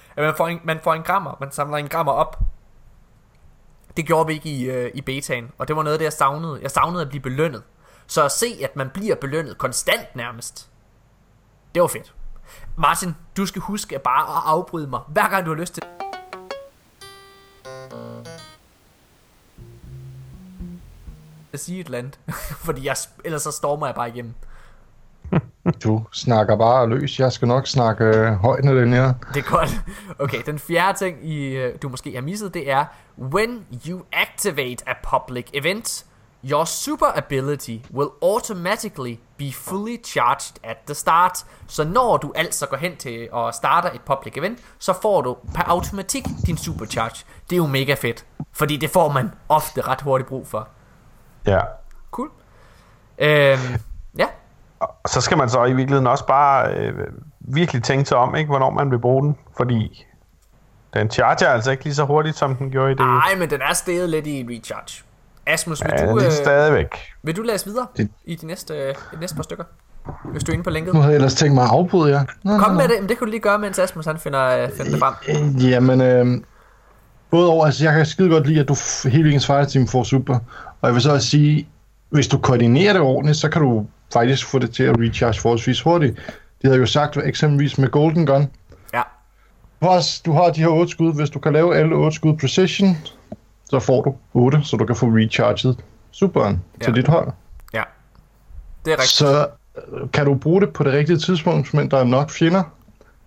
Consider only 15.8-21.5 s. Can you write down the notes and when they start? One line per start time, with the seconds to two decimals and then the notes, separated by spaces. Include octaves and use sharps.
15.82 F3
16.00 G4
16.13 F#4
16.33 F#3
16.51 C#5
17.01 G4
17.65 C3
17.91 A#1
18.25 E3
18.38 D#4
19.58 A#1
19.83 C#2 C3
20.33 F#3
20.60 D2 F3
20.79 E1
21.07 D#3 A3